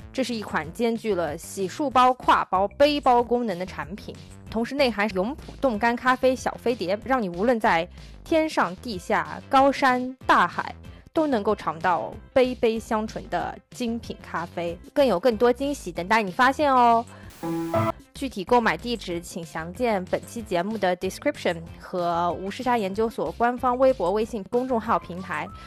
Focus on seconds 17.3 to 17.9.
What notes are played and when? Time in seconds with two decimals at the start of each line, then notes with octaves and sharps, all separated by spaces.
17.43 E3
17.74 A2 E5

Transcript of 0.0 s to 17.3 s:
这是一款兼具了洗漱包、挎包、背包功能的产品，同时内含永璞冻干咖啡小飞碟，让你无论在天上地下、高山大海，都能够尝到杯杯香醇的精品咖啡。更有更多惊喜等待你发现哦！